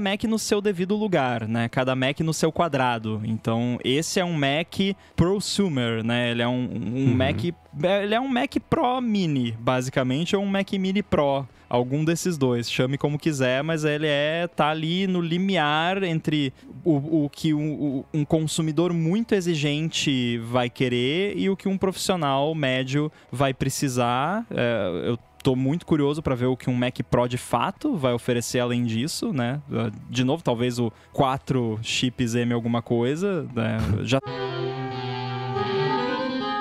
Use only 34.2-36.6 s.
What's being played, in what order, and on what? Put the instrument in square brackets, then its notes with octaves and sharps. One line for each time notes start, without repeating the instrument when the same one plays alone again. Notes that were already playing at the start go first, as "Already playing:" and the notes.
[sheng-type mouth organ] G#4
[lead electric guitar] C3 [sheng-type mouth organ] B4
[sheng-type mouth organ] G4
F4
G4
[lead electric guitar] B2
[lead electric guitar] G#2 [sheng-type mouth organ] G#4
[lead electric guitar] B2 [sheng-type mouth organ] G4
[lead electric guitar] D3 [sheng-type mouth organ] G4
[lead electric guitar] C4 [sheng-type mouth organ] G#4
[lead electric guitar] B3 [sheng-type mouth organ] B4
[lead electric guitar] D4 [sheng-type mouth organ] C5
[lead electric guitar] C4 [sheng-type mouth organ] C5
[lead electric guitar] C4
[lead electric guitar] C4 [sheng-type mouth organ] G#4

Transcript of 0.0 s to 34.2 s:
Mac no seu devido lugar, né? Cada Mac no seu quadrado. Então esse é um Mac prosumer, né? Ele é um, um Mac, ele é um Mac Pro Mini, basicamente, ou um Mac Mini Pro. Algum desses dois, chame como quiser, mas ele é tá ali no limiar entre o, o que um, um consumidor muito exigente vai querer e o que um profissional médio vai precisar. É, eu tô muito curioso para ver o que um Mac Pro de fato vai oferecer além disso, né? De novo, talvez o 4 chips M alguma coisa, né? Já